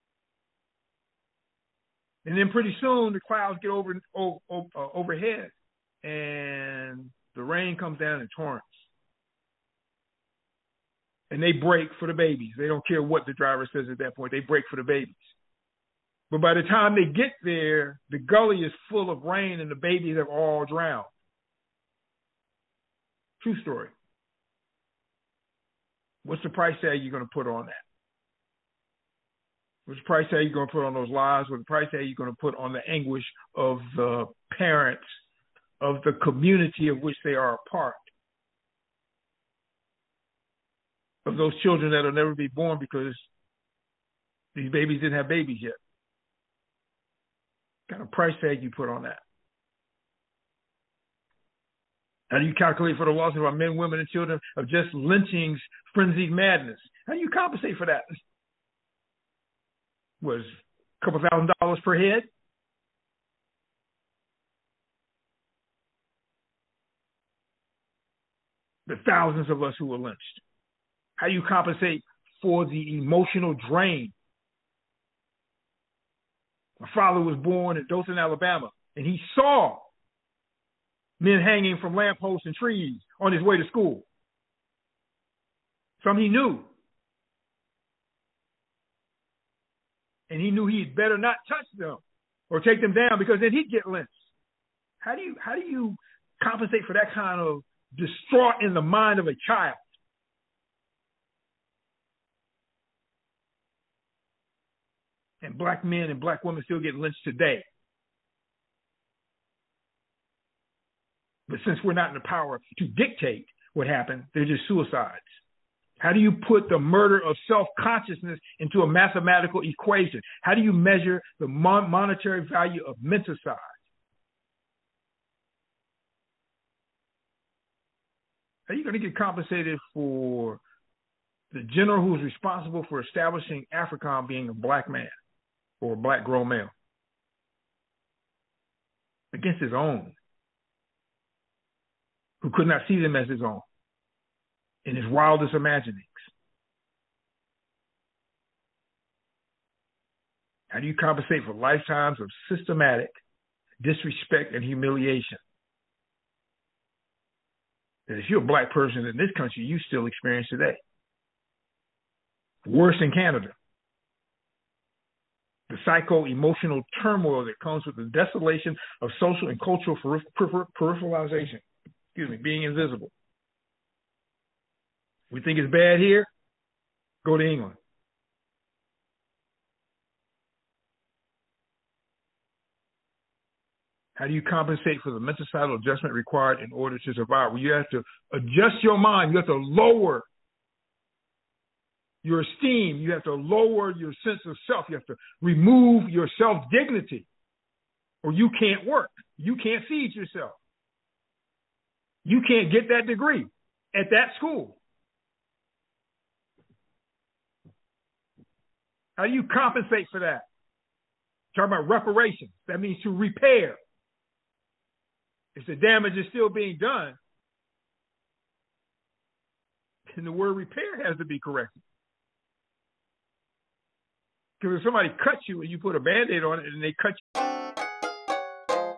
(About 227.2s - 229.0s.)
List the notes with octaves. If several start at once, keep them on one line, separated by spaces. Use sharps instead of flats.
F#3 A3 C4 D4
A3 G#4 F#5
G#4 F5
G4 C#5 F#5
F3 G3 G#3 C5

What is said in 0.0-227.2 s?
And then pretty soon the clouds get over, over uh, overhead and the rain comes down in torrents. And they break for the babies. They don't care what the driver says at that point. They break for the babies. But by the time they get there, the gully is full of rain and the babies have all drowned. True story. What's the price tag you're going to put on that? What's the price tag you're going to put on those lives? What's the price tag you're going to put on the anguish of the parents of the community of which they are a part? Of those children that will never be born because these babies didn't have babies yet. Kind of price tag you put on that? How do you calculate for the loss of our men, women, and children of just lynchings, frenzied madness? How do you compensate for that? Was a couple thousand dollars per head? The thousands of us who were lynched. How do you compensate for the emotional drain? My father was born in Dothan, Alabama, and he saw men hanging from lampposts and trees on his way to school. Some he knew. And he knew he'd better not touch them or take them down because then he'd get lynched. How do you how do you compensate for that kind of distraught in the mind of a child? And black men and black women still get lynched today. But since we're not in the power to dictate what happened, they're just suicides. How do you put the murder of self-consciousness into a mathematical equation? How do you measure the mon- monetary value of menticide? Are you going to get compensated for the general who is responsible for establishing AFRICOM being a black man or a black grown male against his own? who could not see them as his own in his wildest imaginings. How do you compensate for lifetimes of systematic disrespect, and humiliation. That if you're a black person in this country, you still experience today. Worse in Canada. The psycho-emotional turmoil that comes with the desolation of social and cultural peripheralization. Excuse me, being invisible. We think it's bad here? Go to England. How do you compensate for the mental adjustment required in order to survive? Well, you have to adjust your mind. You have to lower your esteem. You have to lower your sense of self. You have to remove your self-dignity or you can't work. You can't feed yourself. You can't get that degree at that school. How do you compensate for that? Talking about reparations. That means to repair if the damage is still being done, then the word repair has to be corrected. Because if somebody cuts you and you put a band-aid on it and they cut